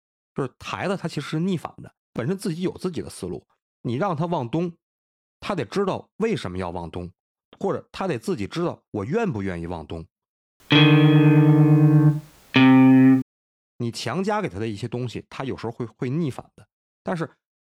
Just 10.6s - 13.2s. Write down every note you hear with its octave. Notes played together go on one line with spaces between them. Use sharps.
D3 D#3
C3